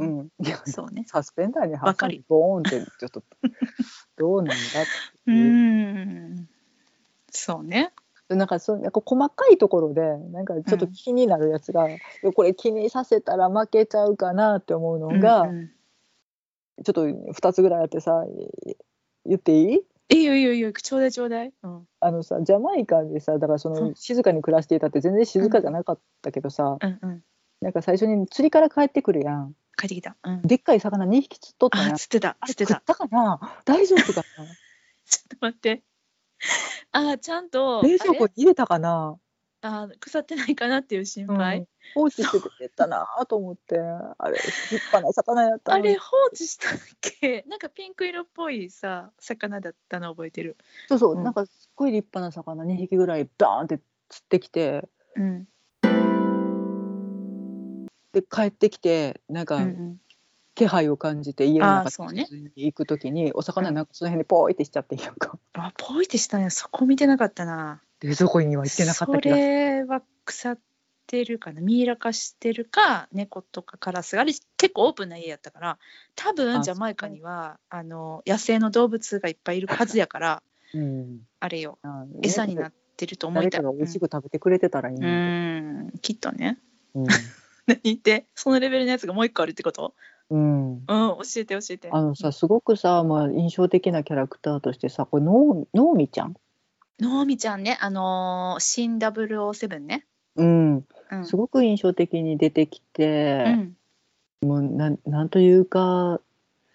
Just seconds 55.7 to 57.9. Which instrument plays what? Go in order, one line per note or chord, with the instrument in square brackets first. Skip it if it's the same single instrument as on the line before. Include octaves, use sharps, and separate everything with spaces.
[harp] G3 A3 C4 E4 B4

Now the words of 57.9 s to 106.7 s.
で帰ってきてなんうんうかん。気配を感じて家の中そうね。に行く時にお魚なんかその辺でポーイってしちゃってんやんかあポイってしたね。そこ見てなかったな。冷蔵庫には行ってなかった気そがする。れは腐ってるかなミイラ化してるか猫とかカラスがあれ結構オープンな家やったから多分あジャマイカにはあの野生の動物がいっぱいいるはずやからうん。あれよ。餌になってると思いたい。誰かが美味しく食べてくれてたらいいうん。ねうん。きっとね。うん。何言って？そのレベルのやつがもう一個あるってこと？うん。うん教えて教えて。あのさすごくさ、まあ、印象的なキャラクターとしてさこれノーミちゃん、のーみちゃんねあのー新007ね うん、うん。すごく印象的に出てきうて、ん。もうなんなんというか